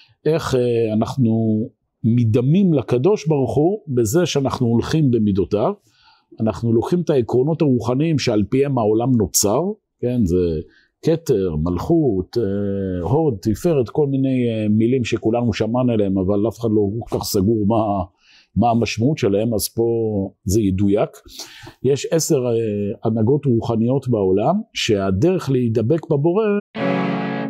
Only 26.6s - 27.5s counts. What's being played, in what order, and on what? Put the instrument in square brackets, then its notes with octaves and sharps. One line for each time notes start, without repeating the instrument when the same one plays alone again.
[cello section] C#3 E3 F#3 [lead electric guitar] A3 C#4